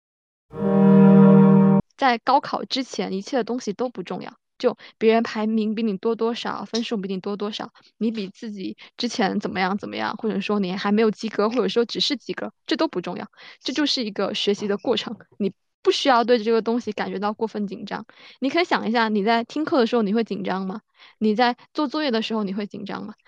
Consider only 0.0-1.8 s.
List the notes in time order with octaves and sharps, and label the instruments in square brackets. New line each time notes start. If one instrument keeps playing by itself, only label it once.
[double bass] D#3 G3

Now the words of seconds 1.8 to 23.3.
在高考之前，一切的东西都不重要。就别人排名比你多多少，分数比你多多少，你比自己之前怎么样怎么样，或者说你还没有及格，或者说只是及格，这都不重要。这就是一个学习的过程，你不需要对这个东西感觉到过分紧张。你可以想一下，你在听课的时候你会紧张吗？你在做作业的时候你会紧张吗？